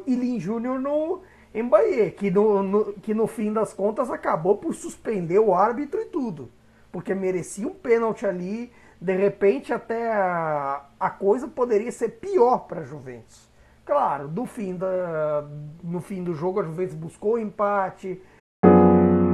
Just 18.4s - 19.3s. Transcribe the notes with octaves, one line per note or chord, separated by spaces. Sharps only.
F#2 F3 B3 D4 G#4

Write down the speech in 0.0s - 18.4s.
Ilin Júnior no Embaie, que no, no, que no fim das contas acabou por suspender o árbitro e tudo, porque merecia um pênalti ali de repente até a, a coisa poderia ser pior para a Juventus. Claro, do fim da, no fim do jogo a Juventus buscou o empate,